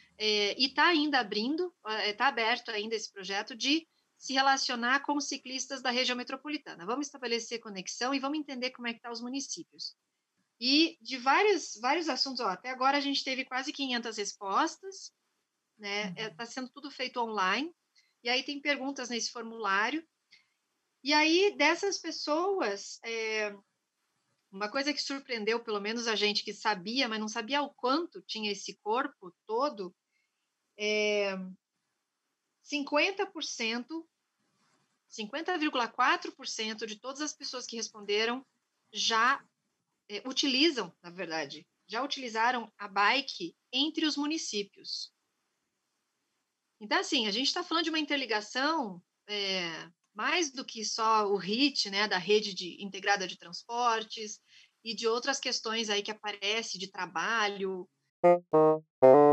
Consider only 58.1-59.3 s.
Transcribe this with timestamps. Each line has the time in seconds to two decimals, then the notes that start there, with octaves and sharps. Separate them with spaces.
58.23 F3
58.53 D#3
59.02 C3
59.13 D3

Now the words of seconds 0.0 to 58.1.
é, e está ainda abrindo, está aberto ainda esse projeto de se relacionar com os ciclistas da região metropolitana. Vamos estabelecer conexão e vamos entender como é que estão tá os municípios. E de vários, vários assuntos, ó, até agora a gente teve quase 500 respostas, né? Está uhum. é, sendo tudo feito online. E aí tem perguntas nesse formulário. E aí, dessas pessoas, é, uma coisa que surpreendeu, pelo menos a gente que sabia, mas não sabia o quanto tinha esse corpo todo, é 50%, 50,4% de todas as pessoas que responderam já é, utilizam, na verdade, já utilizaram a bike entre os municípios. Então, assim, a gente está falando de uma interligação é, mais do que só o RIT, né, da rede de, integrada de transportes e de outras questões aí que aparecem de trabalho.